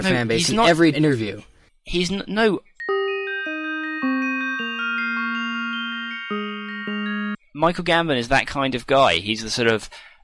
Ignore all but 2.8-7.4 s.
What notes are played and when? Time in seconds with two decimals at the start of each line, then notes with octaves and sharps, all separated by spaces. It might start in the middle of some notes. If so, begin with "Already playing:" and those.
Already playing: A#6
2.89 G4 D#6
3.08 D#7
3.27 G6
3.46 D#4 D#7
3.64 G6
3.84 A#6
4.02 C4 C#6
4.22 D#7
4.41 G6
4.59 A#3 F7
4.79 F6
4.98 C7
5.17 C#6
5.35 F7
5.55 F6
5.73 G7
5.92 A#6
6.11 C#7
6.30 G#3 D#6
6.49 G7
6.69 A#6
6.87 G#3 F7
7.06 G#6